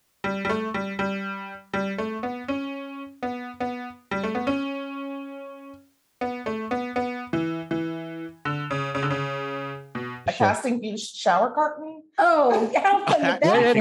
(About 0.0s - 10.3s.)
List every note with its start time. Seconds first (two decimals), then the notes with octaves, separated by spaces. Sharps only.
0.24 G3
0.45 G3
0.49 A3
0.74 G3
0.99 G3
1.74 G3
1.98 A3
2.23 B3
2.48 C#4
3.23 B3
3.60 B3
4.11 G3
4.23 A3
4.35 B3
4.47 C#4
6.21 B3
6.46 A3
6.71 B3
6.96 B3
7.33 E3
7.71 E3
8.45 D3
8.71 C#3
8.95 C#3
9.03 D3
9.10 C#3
9.95 B2